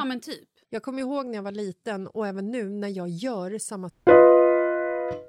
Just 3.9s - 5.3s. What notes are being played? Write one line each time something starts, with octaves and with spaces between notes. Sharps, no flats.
F4 B4 D#5